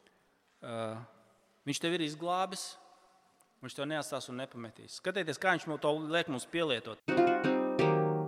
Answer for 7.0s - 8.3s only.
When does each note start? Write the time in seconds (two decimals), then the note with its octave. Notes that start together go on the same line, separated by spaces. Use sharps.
7.08 G3 C4 D#4 F#4
7.17 F4
7.27 F#4
7.44 G3 C4 D#4
7.79 D#3 F#3 A#3 G4